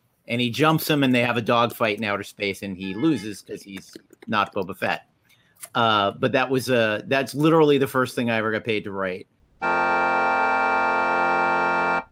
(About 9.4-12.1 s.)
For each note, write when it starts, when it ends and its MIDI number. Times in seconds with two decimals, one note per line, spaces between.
9.62 11.98 41
9.62 11.98 53
9.62 11.98 57
9.62 11.98 70
9.62 11.98 79
9.62 11.98 81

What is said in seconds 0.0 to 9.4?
and he jumps him, and they have a dogfight in outer space, and he loses because he's not Boba Fett. Uh, but that was uh, that's literally the first thing I ever got paid to write.